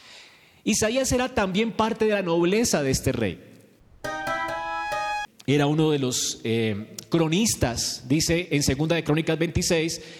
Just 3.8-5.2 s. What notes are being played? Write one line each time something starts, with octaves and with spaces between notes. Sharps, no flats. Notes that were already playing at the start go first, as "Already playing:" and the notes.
D#4 G5
E4
E4 G#5
D#4